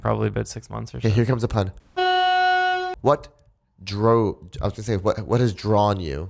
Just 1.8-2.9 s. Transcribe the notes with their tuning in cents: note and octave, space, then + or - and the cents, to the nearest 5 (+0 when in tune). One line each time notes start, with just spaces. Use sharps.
F#4 -15